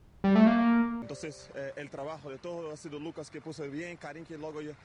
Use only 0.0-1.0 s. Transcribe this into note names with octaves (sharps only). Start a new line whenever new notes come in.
G3
A3
A#3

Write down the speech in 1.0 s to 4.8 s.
Entonces, eh, el trabajo de todo ha sido Lucas que puso bien, Karim que luego